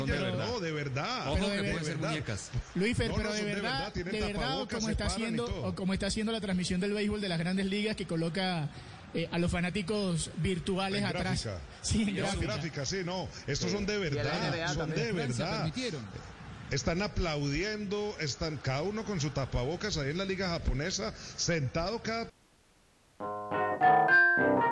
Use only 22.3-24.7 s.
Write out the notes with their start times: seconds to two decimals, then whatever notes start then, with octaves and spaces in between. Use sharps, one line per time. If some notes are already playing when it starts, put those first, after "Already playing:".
23.20 G#2
23.51 G#2 F#4
23.81 A2 D#3 F#5 A6
24.08 F4 G6
24.37 C2 G2
24.57 C3 A#4 A#5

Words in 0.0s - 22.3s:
son de verdad? No, de verdad. Ojo Pero que de pueden verdad. ser muñecas. Luis Fer, No, pero no, de verdad, de verdad, o tapabocas, como se está haciendo, o como está haciendo la transmisión del béisbol de las Grandes Ligas que coloca eh, a los fanáticos virtuales En atrás. gráfica. Sí, en gráfica. gráfica, sí, no. Estos son de verdad. Son de verdad. permitieron. Están aplaudiendo, están cada uno con su tapabocas ahí en la liga japonesa, sentado cada